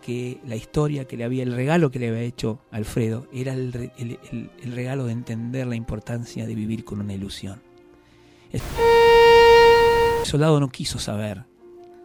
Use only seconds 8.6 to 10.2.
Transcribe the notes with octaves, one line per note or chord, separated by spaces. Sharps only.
A#4